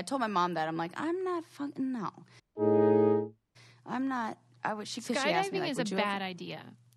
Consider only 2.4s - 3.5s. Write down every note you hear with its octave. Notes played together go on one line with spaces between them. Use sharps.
A2 D#4 G#4